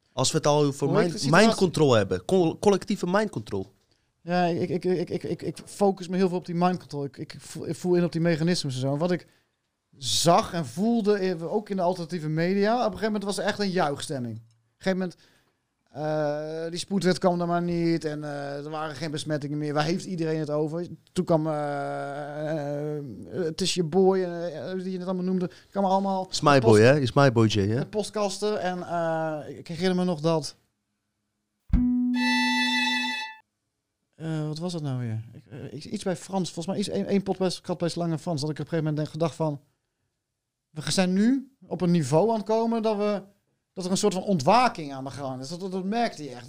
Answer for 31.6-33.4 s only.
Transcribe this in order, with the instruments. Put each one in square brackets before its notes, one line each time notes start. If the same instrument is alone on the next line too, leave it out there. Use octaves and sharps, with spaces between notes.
[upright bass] B3
[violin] A5 B6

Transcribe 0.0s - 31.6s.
Als we het al over mind, mind control hebben, co- collectieve mind control. Ja, ik, ik, ik, ik, ik, ik focus me heel veel op die mind control. Ik, ik, voel, ik voel in op die mechanismes en zo. En Wat ik zag en voelde, ook in de alternatieve media, op een gegeven moment was er echt een juichstemming. Op een gegeven moment, eh, die spoedwet kwam er maar niet en eh, er waren geen besmettingen meer. Waar heeft iedereen het over? Toen kwam, eh, het is je boy, die je het allemaal noemde, kwam allemaal... Is my boy, hè? Is my boy J, hè? Met postkasten. En ik herinner me nog dat.